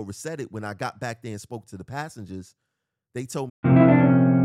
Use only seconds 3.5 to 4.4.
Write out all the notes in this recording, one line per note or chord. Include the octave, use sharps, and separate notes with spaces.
C3 F3 A#3
E4
D4
C#4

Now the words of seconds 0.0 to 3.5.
reset it. When I got back there and spoke to the passengers, they told